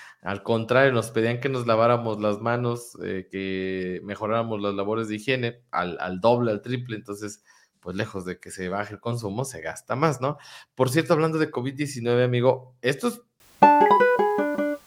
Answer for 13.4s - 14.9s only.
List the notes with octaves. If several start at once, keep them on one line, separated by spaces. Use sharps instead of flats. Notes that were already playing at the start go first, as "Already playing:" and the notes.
D4 A5
G#4
B5
B4
G#4
D4
D4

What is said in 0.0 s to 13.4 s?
al contrario, nos pedían que nos laváramos las manos, eh, que mejoráramos las labores de higiene al, doble, al triple, entonces, pues lejos de que se baje el consumo, se gasta más, ¿no? Por cierto, hablando de COVID-19, amigo, esto es